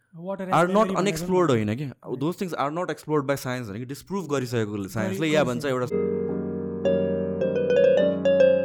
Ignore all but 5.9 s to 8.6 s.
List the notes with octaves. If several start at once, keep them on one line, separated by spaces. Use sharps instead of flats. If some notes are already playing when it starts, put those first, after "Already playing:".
Already playing: F#2 D#3 G3 A#3 G#4
F#2 D#3 G3 A#3
F#2 D#3 G3 A#3 C#5
F#2 D#3 G3 A#3 C5
B4
B4
C#5
C5
F#2 D#3 G#3 C#4 D5
C#5
C5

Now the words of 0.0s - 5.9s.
are not unexplored होइन कि? Those things are not explored by science होइन कि disprove गरिसकेको साइन्सले या भन्छ एउटा